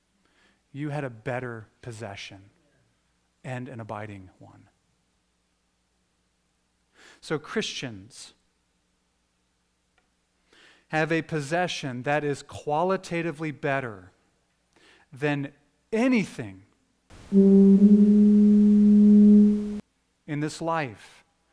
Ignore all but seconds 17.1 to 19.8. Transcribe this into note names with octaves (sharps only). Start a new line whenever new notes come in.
G3
G#3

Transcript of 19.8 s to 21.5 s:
in this life